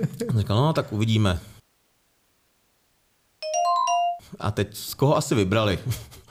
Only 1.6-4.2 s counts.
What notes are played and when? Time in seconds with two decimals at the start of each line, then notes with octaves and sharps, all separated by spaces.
3.42 D#5
3.54 F5
3.65 C6
3.76 B5
3.87 F5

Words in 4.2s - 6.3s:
A teď z koho asi vybrali?